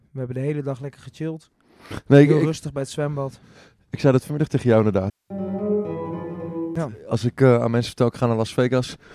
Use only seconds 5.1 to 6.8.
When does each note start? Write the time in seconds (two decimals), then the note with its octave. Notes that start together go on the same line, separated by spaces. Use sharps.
5.30 G3
5.38 F#3
5.48 G3
5.58 G#3
5.85 E3
6.05 E3
6.13 F3
6.29 F3
6.40 E3